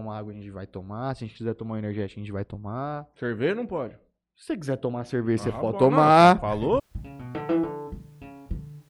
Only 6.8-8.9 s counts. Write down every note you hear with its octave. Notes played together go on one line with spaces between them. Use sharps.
D3
C#3
B2
D3
E3
D3
D3
C#3
D3